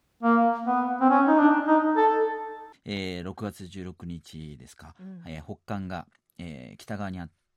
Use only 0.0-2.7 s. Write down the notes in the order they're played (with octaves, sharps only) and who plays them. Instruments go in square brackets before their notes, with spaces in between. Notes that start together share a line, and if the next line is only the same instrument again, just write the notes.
[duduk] A#3
B3
C4
C#4
D#4
D4
D#4
A4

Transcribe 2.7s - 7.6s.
えー、6月16日ですか、うん、えー、北韓が、えー、北側にあ